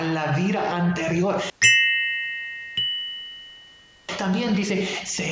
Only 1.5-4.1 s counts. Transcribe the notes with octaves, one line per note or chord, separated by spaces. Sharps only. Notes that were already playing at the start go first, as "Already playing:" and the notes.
A#6 C7 E7 F#7
F#7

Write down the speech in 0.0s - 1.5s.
la vida anterior.